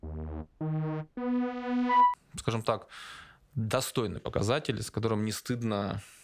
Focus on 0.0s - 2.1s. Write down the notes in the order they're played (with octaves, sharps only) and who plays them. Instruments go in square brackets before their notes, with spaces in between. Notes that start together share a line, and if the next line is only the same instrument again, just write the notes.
[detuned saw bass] D#2
D#3
B3
[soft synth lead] B5